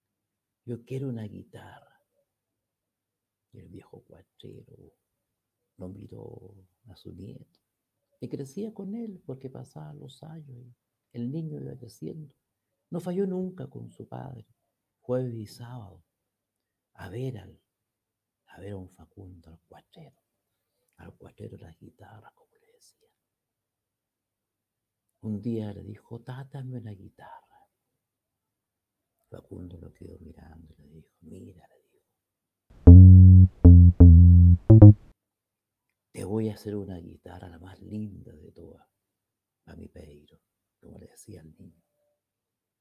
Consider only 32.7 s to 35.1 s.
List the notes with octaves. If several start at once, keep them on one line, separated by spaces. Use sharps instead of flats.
F2
F#2
F2
F2
E2
F2
A2
G#2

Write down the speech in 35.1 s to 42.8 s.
te voy a hacer una guitarra la más linda de todas, a mi peiro, como le decía al niño.